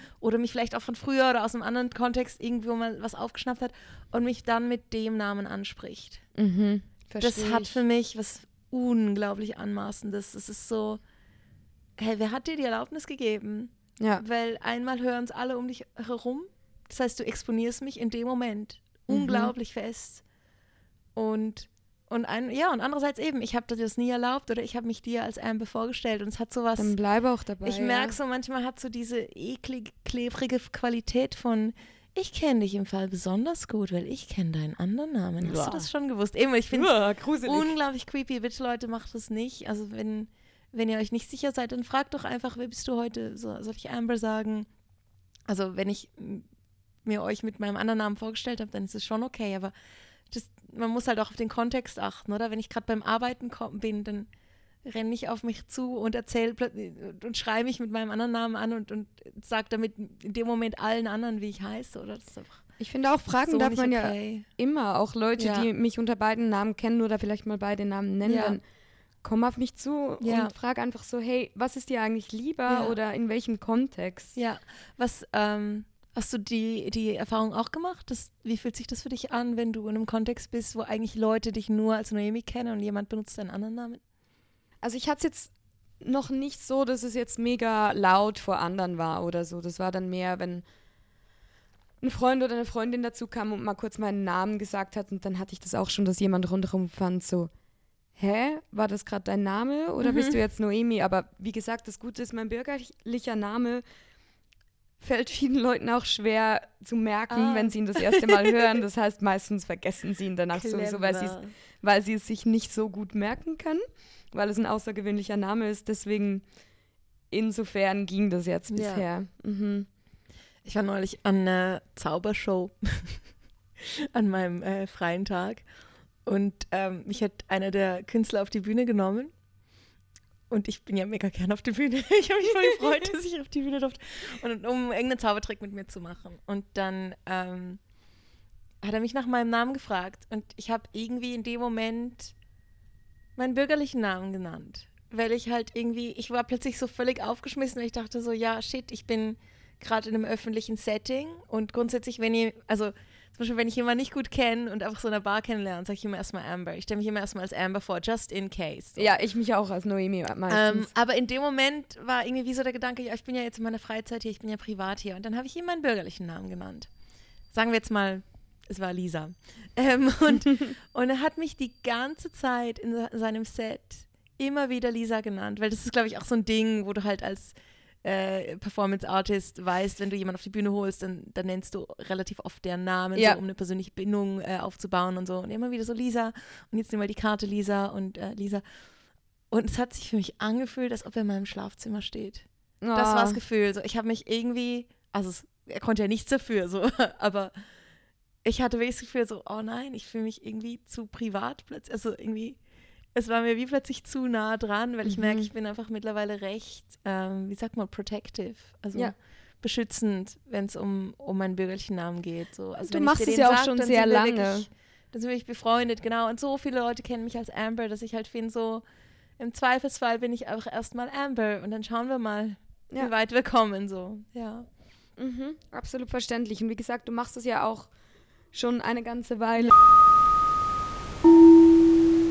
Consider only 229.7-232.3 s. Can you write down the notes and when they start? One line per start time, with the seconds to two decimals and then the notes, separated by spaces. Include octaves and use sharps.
229.71 D#6
231.24 E4